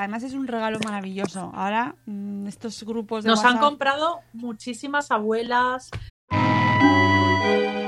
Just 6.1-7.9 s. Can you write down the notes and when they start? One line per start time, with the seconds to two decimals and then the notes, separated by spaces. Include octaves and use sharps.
6.32 G#2 B2 E3 C4 D#4 B5
6.81 G2 F#3 C#4 D4 E5
7.42 G#3 B4 G5